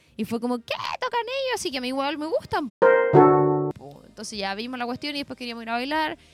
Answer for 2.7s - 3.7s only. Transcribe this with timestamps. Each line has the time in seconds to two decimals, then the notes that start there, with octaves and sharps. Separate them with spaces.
2.82 A#4 C5
3.13 D3 F#4 A4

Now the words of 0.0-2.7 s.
Y fue como, ¿qué? ¿Tocan ellos? Así que a mí igual me gustan.